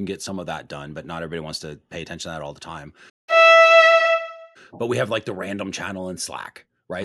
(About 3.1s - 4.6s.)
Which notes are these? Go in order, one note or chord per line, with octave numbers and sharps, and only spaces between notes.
E5